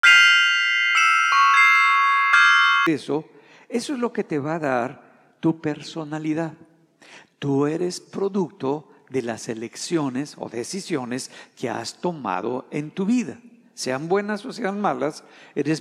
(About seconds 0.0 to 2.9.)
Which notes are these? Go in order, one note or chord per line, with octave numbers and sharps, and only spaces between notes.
F6 G6 B6 C7 D#7 F7
E6 C#7 E7
C#6
G#6 C7
D6 F6 G6 G#6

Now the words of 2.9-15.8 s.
eso, eso es lo que te va a dar tu personalidad. Tú eres producto de las elecciones o decisiones que has tomado en tu vida sean buenas o sean malas, eres